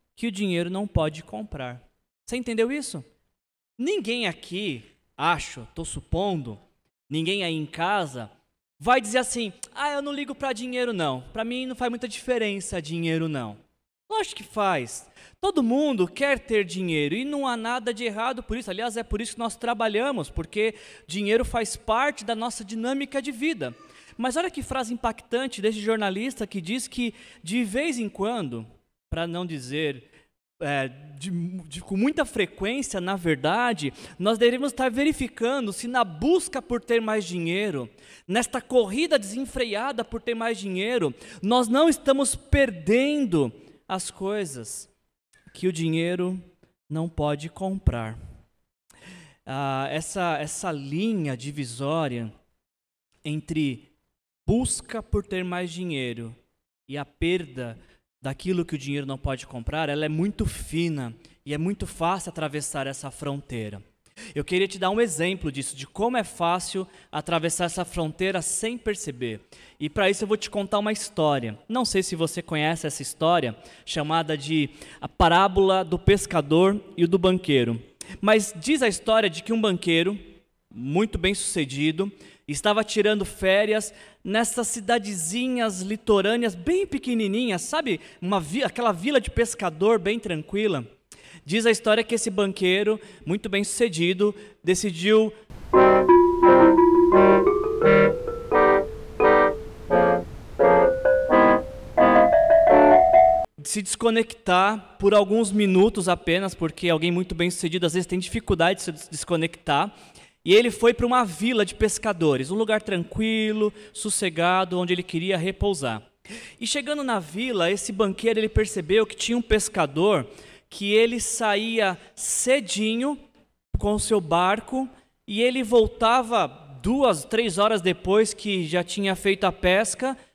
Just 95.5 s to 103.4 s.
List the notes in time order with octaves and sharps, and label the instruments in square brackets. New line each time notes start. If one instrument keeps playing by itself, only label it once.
[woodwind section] C3 D#3 G3 C4 [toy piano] F#4
[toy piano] F4
[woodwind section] C3 D#3 G3 C4 [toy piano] F4
[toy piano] E4
F4
F4
[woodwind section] D#2 D#3 G3 [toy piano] F#4
[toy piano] G4
G#4
A4
[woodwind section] D#2 D#3 G3 [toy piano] A#4
[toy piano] B4
A#4
[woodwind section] G3 B3 D#4 G4 [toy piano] A4
[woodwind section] G3 B3 D#4 G4 [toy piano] A4
[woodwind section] F2 C#3 F3 A#3
[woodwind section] F2 C#3 F3 A#3 [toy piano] B4
[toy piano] C5
C5 D5
[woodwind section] C3 D#3 G#3 B3 E4
[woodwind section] C3 D#3 G#3 B3 E4 [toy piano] D#5 F5
[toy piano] D#5 F5
D5 E5
D5 E5
[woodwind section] F#3 A3 D4 [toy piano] D#5 F5
[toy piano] E5 F#5
E5 F#5